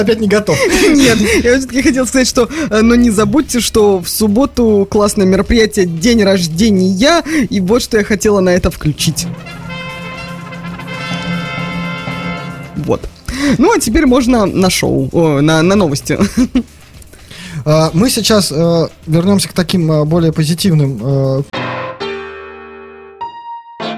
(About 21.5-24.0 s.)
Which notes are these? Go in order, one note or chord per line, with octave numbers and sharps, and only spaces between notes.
B1 E2 G2 B2 C5
D#2 G4 A4
A#5
G2 D#3 A3 C4 F4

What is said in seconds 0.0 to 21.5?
опять не готов. Нет, я все-таки хотел сказать, что, э, но не забудьте, что в субботу классное мероприятие День рождения, и вот что я хотела на это включить. Вот. Ну, а теперь можно на шоу, о, на, на новости. А, Мы сейчас э, вернемся к таким э, более позитивным, э,